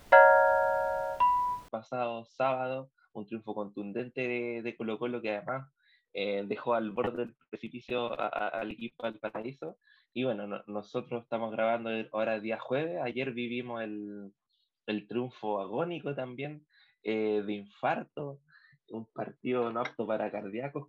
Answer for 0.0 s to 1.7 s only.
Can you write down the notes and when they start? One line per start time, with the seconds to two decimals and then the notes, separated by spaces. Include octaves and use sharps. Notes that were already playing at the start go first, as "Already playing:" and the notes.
0.12 C#5 D#5 F#5 A#5 F6 G#6
1.20 B5